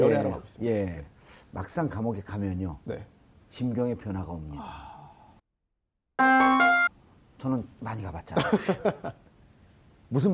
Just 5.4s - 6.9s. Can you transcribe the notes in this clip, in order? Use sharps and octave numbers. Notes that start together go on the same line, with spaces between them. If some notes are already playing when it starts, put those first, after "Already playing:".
C4
C#6
F5